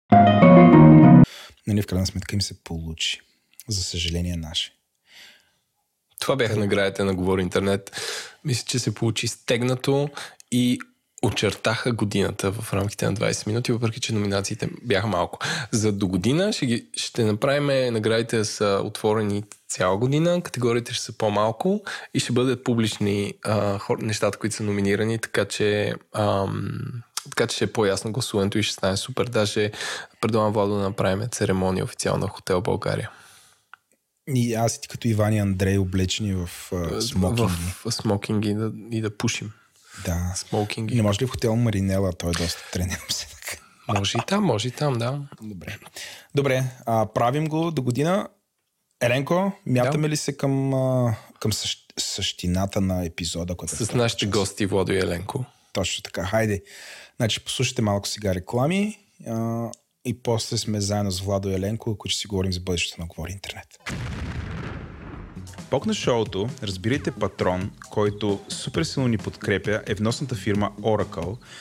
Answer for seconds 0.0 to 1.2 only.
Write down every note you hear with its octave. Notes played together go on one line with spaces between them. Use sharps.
G#2 F5
D#5
F3 B3 C#5
F4
D#2 D#4
C#3 F3 B3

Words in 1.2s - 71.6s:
Нали, в крайна сметка им се получи. За съжаление наше. Това бяха наградите на Говори Интернет. Мисля, че се получи стегнато и очертаха годината в рамките на 20 минути, въпреки че номинациите бяха малко. За до година ще, ги, ще направим наградите са отворени цяла година, категориите ще са по-малко и ще бъдат публични а, хор, нещата, които са номинирани, така че ам, така че ще е по-ясно гласуването и ще стане супер. Даже предлагам Владо да направим церемония официално в Хотел България. И аз и ти като Иван и Андрей облечени в uh, смокинги. В, в смокинги и да, и да пушим. Да. Смокинги. Не може ли в хотел Маринела? Той е доста тренирам се така. Може и там, може и там, да. Добре. Добре, а, правим го до година. Еленко, мятаме да. ли се към, а, към същ, същината на епизода? Който С нашите гости Владо и Еленко. Точно така. Хайде. Значи, послушайте малко сега реклами а, и после сме заедно с Владо Еленко, които ще си говорим за бъдещето на Говори Интернет. Бог на шоуто, разбирайте патрон, който супер силно ни подкрепя, е вносната фирма Oracle,